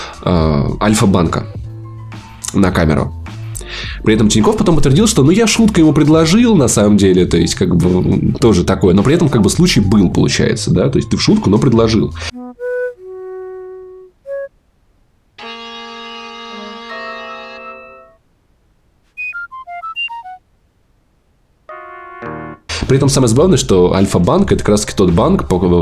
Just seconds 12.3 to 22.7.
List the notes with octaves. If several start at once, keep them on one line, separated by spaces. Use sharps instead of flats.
B3
B4
F#4
C#5
A#3 G#4
G#3
C3 E5 C#6 D#6 E6 A#6
D#7
F6
C6
F5
E6
F7
A#5
F#5
F4 F#4 D#5
D#2 A#2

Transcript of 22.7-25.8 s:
При этом самое забавное, что Альфа-банк это как раз тот банк,